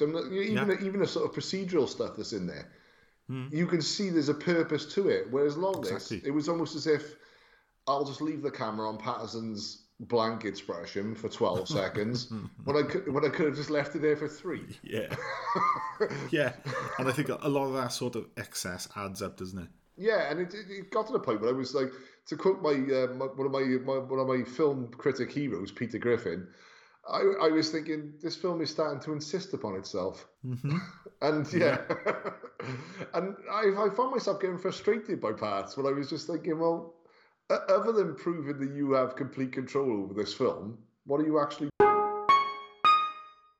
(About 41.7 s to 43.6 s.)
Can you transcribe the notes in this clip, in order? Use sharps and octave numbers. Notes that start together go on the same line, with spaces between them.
G#4
C#6
D#6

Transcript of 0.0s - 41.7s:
And uh, even, Yeah. even a sort of procedural stuff that's in there, you can see there's a purpose to it. Whereas long Exactly. it was almost as if I'll just leave the camera on Pattinson's blank expression for 12 seconds when I could when I could have just left it there for three. Yeah. yeah. And I think a lot of that sort of excess adds up, doesn't it? Yeah, and it, it, it got to the point where I was like, to quote my, uh, my one of my, my one of my film critic heroes, Peter Griffin. I, I was thinking this film is starting to insist upon itself, mm-hmm. and yeah, and I, I found myself getting frustrated by parts when I was just thinking, well, other than proving that you have complete control over this film, what are you actually